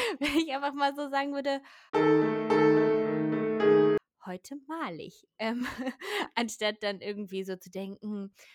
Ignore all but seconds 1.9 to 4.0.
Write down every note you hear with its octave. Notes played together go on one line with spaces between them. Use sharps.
D#3 A4
A3
D#3 A4
A3
D#3
A3
D#3 G#4